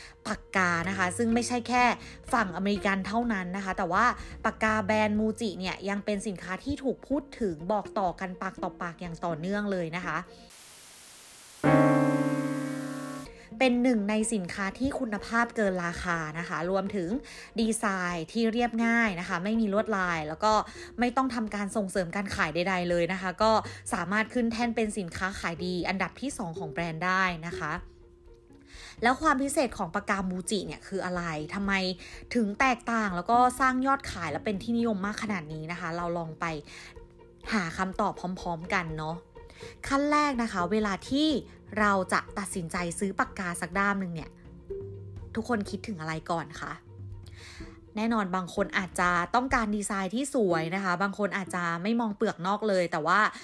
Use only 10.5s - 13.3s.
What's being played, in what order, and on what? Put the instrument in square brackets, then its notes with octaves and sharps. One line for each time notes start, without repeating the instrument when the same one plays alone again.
[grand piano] D3 C4 C#4 D#4